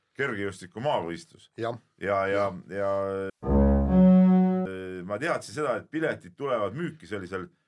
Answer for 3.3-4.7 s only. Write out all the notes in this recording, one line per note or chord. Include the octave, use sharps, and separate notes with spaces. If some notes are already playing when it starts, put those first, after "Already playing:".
C#2
F#3